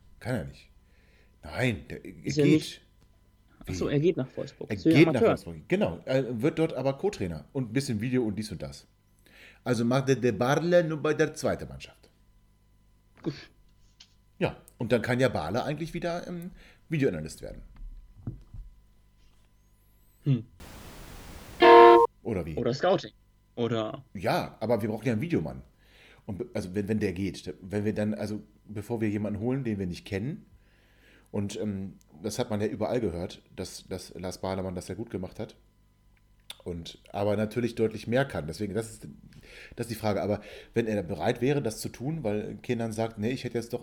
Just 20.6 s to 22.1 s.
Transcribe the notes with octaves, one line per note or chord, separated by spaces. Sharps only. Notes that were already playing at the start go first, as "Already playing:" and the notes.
F4 A#4 E5 A#5 C6